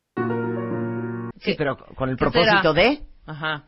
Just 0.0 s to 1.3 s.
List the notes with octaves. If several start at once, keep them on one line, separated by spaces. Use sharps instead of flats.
A#2 F#4
A#4
F#3
C#5
A#2
F#3